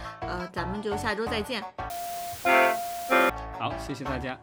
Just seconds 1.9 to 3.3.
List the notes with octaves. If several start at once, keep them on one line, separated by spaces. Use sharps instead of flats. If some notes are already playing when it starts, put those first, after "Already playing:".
Already playing: F5
C3 A3 C4 F4 F5
A2 G3 C4 F4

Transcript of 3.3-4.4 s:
好，谢谢大家。